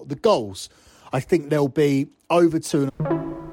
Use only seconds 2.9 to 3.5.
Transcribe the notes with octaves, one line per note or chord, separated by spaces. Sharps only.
D#3
C#4
E4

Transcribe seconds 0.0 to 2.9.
the goals. I think there'll be over two and